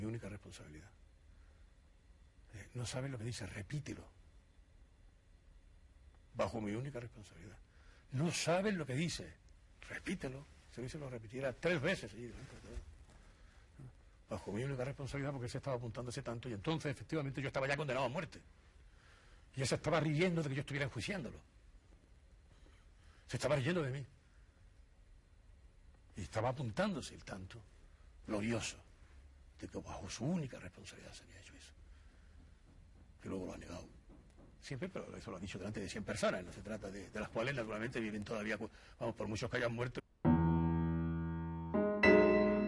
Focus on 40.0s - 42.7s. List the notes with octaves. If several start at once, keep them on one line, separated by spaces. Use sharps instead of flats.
E2
G#3
B1 F#3 G#3 B6 E7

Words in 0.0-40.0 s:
única responsabilidad. Eh, no sabes lo que dice, repítelo. Bajo mi única responsabilidad. No sabes lo que dice, repítelo. Si se lo repitiera tres veces Bajo mi única responsabilidad porque se estaba apuntándose tanto y entonces efectivamente yo estaba ya condenado a muerte. Y se estaba riendo de que yo estuviera enjuiciándolo. Se estaba riendo de mí. Y estaba apuntándose el tanto glorioso de que bajo su única responsabilidad se había hecho eso que luego lo ha negado. Siempre, pero eso lo ha dicho delante de 100 personas, no se trata de, las cuales naturalmente viven todavía, vamos, por muchos que hayan muerto,